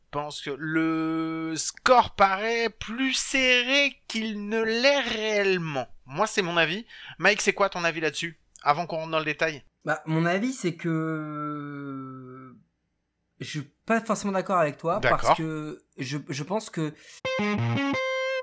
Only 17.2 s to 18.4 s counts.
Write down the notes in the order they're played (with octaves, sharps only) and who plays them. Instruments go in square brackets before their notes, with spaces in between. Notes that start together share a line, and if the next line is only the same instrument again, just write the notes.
[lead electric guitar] C5
G#3
A#2
C#4
C5